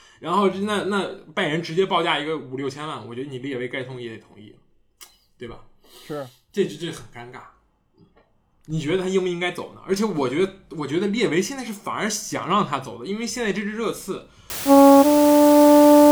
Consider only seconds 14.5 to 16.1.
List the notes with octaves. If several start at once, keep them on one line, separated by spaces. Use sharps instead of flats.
C#4
D4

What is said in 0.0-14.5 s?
然后那那拜仁直接报价一个五六千万，我觉得你列维该同意也得同意，对吧？是，这这这很尴尬。你觉得他应不应该走呢？而且我觉得，我觉得列维现在是反而想让他走的，因为现在这支热刺